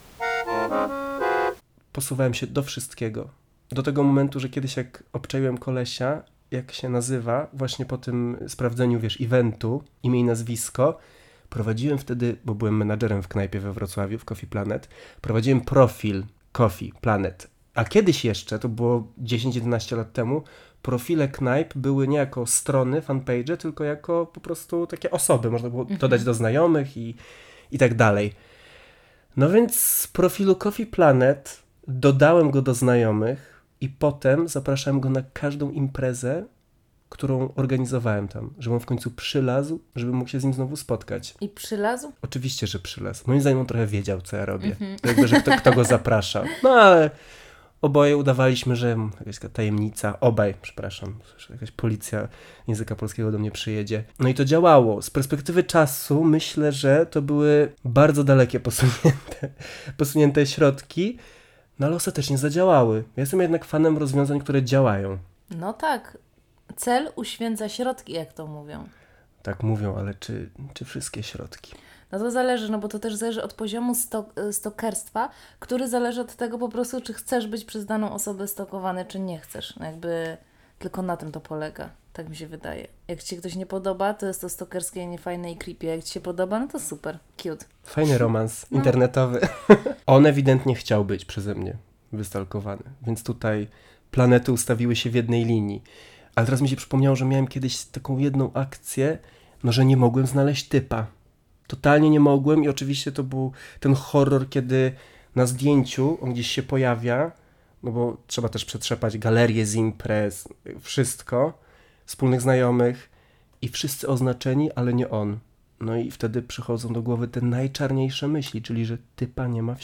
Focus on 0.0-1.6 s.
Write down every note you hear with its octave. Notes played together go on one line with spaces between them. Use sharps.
A#4 F5 F#5 A#5
A2 F4 A#4 A5
G#3 C4 C#4 D#4
C#4
F4 F#4 G#4 B4 C5